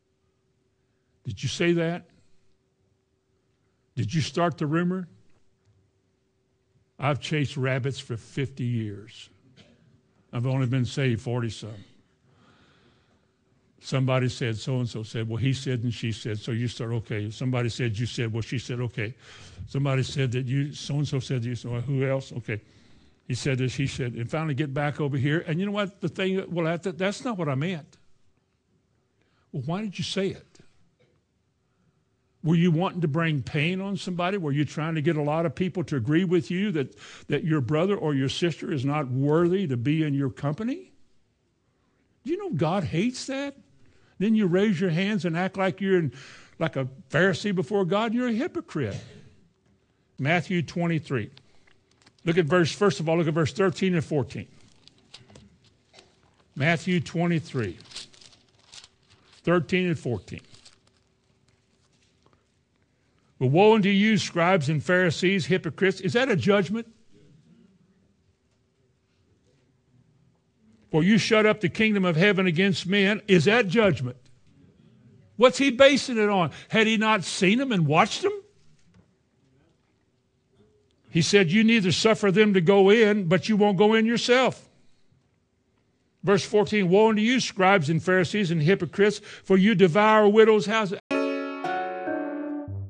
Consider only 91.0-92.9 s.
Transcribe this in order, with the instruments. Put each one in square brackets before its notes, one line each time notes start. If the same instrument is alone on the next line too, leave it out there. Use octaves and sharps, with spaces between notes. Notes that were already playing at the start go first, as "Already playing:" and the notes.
[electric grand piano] C#4 A4 [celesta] F#4 D#5 D#7
[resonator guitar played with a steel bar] F#3 F4 F#5
[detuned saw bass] D4 [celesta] E4 D#5 G6
[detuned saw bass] G2